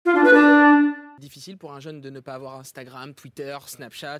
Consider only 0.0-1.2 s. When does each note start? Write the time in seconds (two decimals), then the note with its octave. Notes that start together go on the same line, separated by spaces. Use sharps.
0.06 F4
0.15 D4
0.24 B4
0.34 D4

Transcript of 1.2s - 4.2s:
difficile pour un jeune de ne pas avoir Instagram, Twitter, Snapchat,